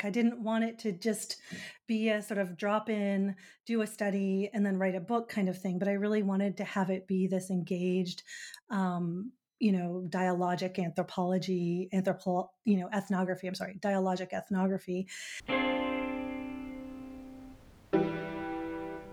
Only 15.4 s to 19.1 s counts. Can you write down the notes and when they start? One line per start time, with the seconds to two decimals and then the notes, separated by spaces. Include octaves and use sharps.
15.48 A#3 C4 D4 F4 G#4 C5
17.93 E3 G3